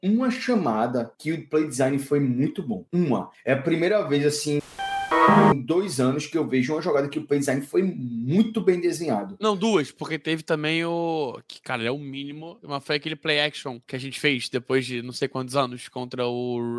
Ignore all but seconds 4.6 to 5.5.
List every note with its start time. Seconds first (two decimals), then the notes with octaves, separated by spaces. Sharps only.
4.79 G5
5.11 E4 A#4 B4 D#5 C#6
5.28 D#3 G3 G#3 A#3